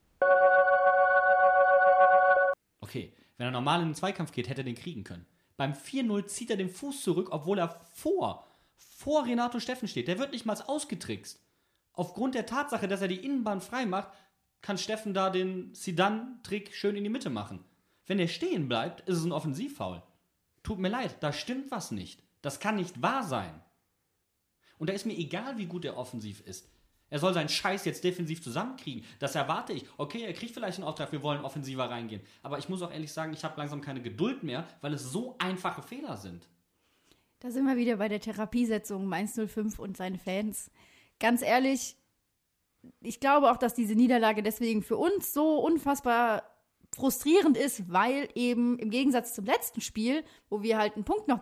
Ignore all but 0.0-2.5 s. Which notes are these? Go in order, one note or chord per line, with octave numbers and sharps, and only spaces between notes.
C#5 F#5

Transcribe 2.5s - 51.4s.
Okay, wenn er normal in den Zweikampf geht, hätte er den kriegen können. Beim 4-0 zieht er den Fuß zurück, obwohl er vor, vor Renato Steffen steht. Der wird nicht mal ausgetrickst. Aufgrund der Tatsache, dass er die Innenbahn frei macht, kann Steffen da den Sidan-Trick schön in die Mitte machen. Wenn er stehen bleibt, ist es ein Offensivfoul. Tut mir leid, da stimmt was nicht. Das kann nicht wahr sein. Und da ist mir egal, wie gut er offensiv ist. Er soll seinen Scheiß jetzt defensiv zusammenkriegen. Das erwarte ich. Okay, er kriegt vielleicht einen Auftrag, wir wollen offensiver reingehen. Aber ich muss auch ehrlich sagen, ich habe langsam keine Geduld mehr, weil es so einfache Fehler sind. Da sind wir wieder bei der Therapiesetzung Mainz 05 und seine Fans. Ganz ehrlich, ich glaube auch, dass diese Niederlage deswegen für uns so unfassbar frustrierend ist, weil eben im Gegensatz zum letzten Spiel, wo wir halt einen Punkt noch